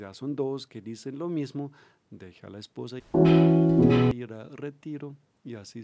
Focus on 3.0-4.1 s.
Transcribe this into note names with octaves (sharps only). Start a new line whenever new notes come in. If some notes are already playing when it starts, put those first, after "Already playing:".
E3 C#4 F#4
B2 B3 G#4